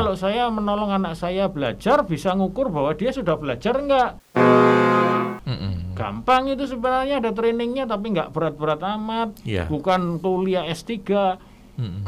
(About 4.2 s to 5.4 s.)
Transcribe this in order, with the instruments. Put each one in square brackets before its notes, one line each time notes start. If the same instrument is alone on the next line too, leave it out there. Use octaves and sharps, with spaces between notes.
[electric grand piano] B2 [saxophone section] F3 G#3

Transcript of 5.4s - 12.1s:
Mhm. Gampang itu sebenarnya ada trainingnya tapi nggak berat-berat amat. Ya. Bukan kuliah S3. Mhm.